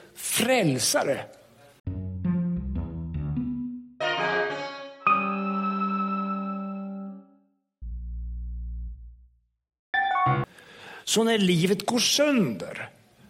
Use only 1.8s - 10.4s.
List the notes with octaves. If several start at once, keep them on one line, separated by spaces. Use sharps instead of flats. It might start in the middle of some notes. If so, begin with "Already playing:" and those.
F#2
F3
C2
E2
D2
B3
F4 A#4 D#5
F2 G#4
C#4
G3 C#4 D#6 E6 D#7
A#1
G5 A6
F#5 C#6
C#2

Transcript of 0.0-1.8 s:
frälsare.